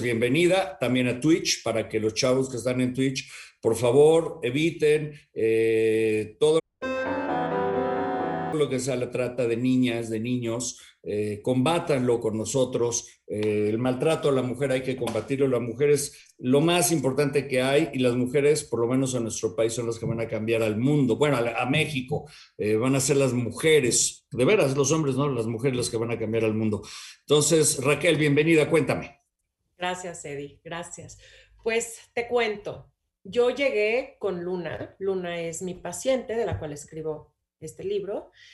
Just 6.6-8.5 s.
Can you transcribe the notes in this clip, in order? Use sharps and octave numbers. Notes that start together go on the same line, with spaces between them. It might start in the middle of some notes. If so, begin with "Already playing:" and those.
C4 C5
F#2 D4
E3 B3
G3 B3
B3 C4
F#2
E3